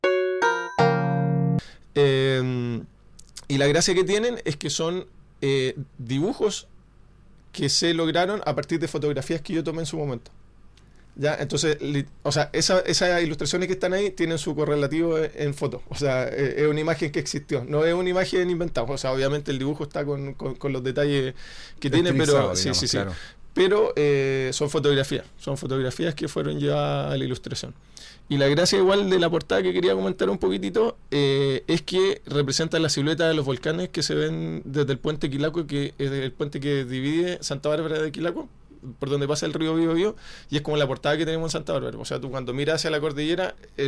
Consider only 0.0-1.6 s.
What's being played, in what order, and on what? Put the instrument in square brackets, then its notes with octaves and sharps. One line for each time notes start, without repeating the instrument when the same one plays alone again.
[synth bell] F#4 [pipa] C#5
[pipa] F3 A#4 [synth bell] B5 G6
[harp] C#3 F3 [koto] A#3 [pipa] F5 G5